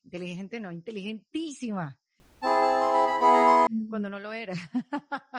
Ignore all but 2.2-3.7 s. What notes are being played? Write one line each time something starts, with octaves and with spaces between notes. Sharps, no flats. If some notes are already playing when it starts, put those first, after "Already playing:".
C4 E4 G#4 A5
A5
C6
B5
B5
B3 E4 G#4 B5
A#5
C6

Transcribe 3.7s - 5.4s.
cuando no lo era.